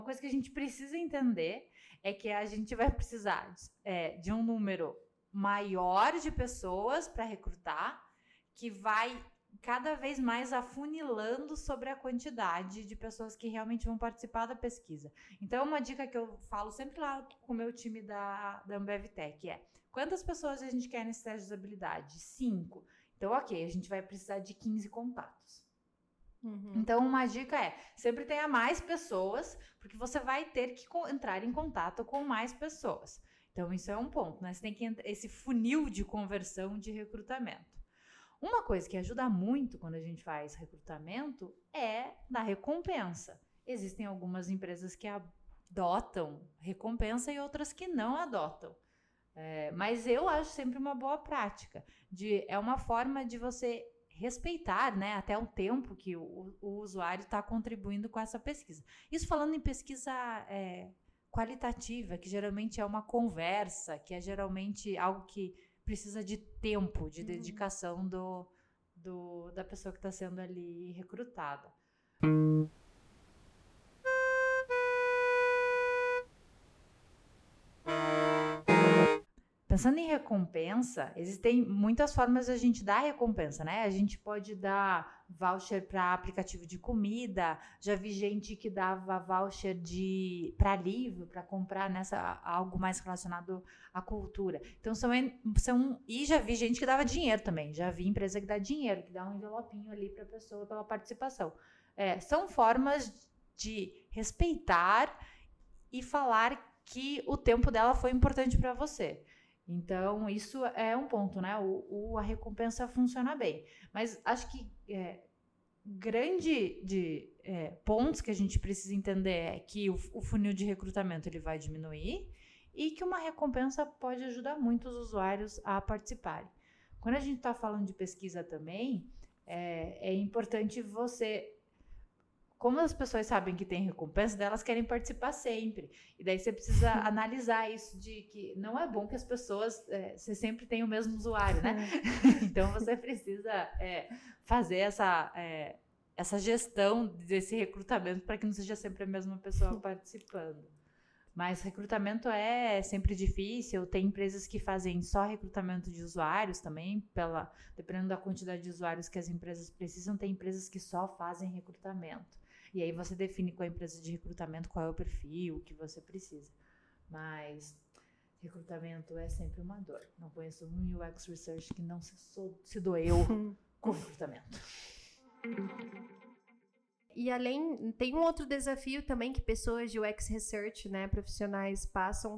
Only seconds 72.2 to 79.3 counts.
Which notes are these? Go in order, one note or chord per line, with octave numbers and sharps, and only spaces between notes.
D#3
C5
B4
D#3 E4
D#3 E3 F#3 G#3 G#4 A#4